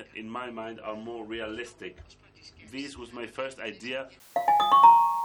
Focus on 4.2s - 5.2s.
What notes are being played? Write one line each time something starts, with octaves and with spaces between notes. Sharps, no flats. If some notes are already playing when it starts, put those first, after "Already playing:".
F5
G#5
D#6
C#6
A#5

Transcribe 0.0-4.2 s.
in my mind, are more realistic. This was my first idea.